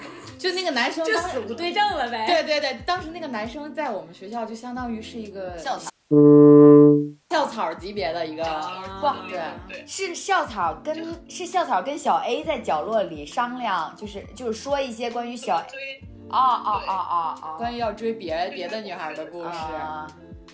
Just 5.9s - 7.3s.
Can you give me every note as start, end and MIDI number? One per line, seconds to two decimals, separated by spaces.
6.12 7.09 50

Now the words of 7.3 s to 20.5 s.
校草级别的一个，哇对。对，是校草跟是校草跟小 A 在角落里商量，就是就是说一些关于小追。哦哦哦哦哦。关于要追别别的女孩的故事。啊，